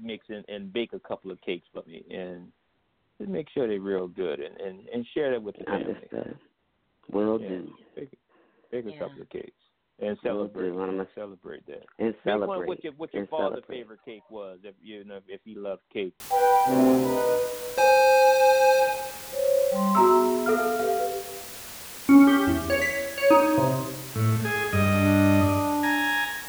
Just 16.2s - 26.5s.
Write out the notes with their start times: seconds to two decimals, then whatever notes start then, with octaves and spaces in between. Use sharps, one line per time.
16.31 B4 G5
16.67 D2 C3
17.04 D#4 B4
17.78 C5 G#5
19.32 C5 C#5
19.72 G3 C6
19.95 B3 F#4 G#4 E5 A#5 E6
20.46 A4 F5 F6
20.79 G4 B4 F5
22.09 C#4
22.27 G4
22.47 E2
22.70 C#5
22.82 B6
23.18 C#5
23.31 D#4
23.58 C3
24.15 A2
24.45 G#4
24.73 G2 D#5
24.94 D4
25.83 G#5 A#5